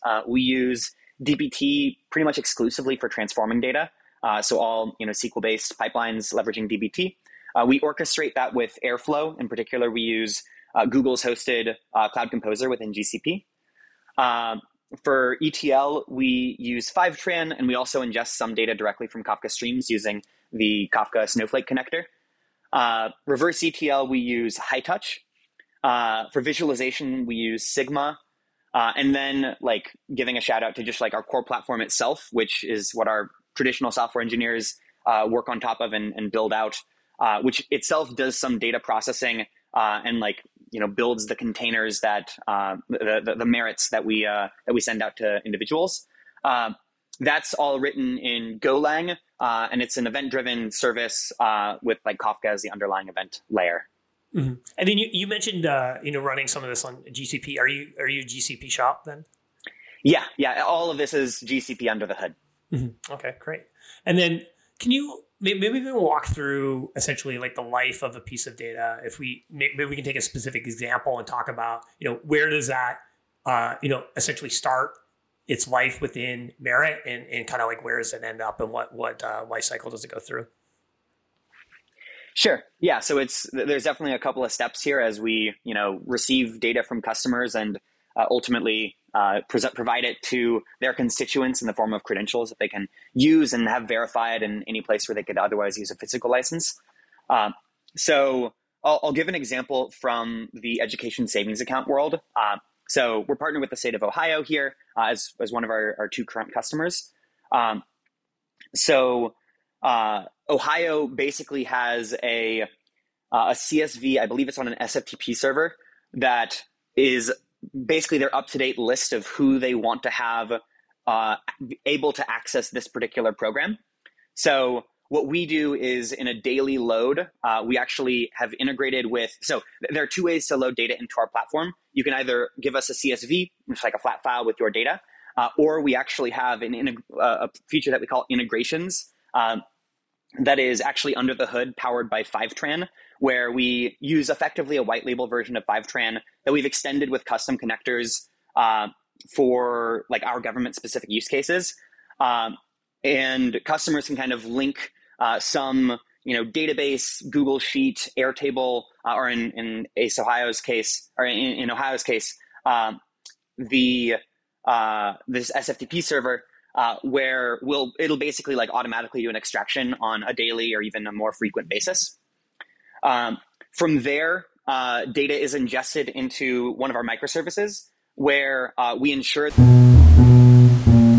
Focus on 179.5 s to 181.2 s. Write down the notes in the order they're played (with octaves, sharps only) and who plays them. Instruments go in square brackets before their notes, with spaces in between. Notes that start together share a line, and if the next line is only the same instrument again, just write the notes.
[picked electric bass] B2
D#1
B2
A#2